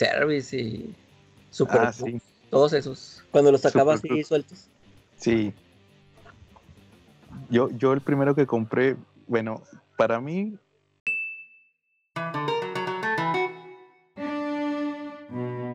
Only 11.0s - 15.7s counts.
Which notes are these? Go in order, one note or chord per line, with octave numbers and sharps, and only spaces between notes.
E7
E3
D3
A#4
F#3
F#3
F#3
A3
E3
F#4
D4
B2